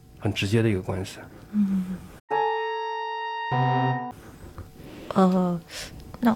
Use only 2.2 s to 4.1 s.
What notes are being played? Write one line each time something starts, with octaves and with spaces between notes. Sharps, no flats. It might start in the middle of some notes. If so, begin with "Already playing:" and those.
A4 G#5 A#5 D6
C3 B3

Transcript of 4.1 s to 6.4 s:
呃，那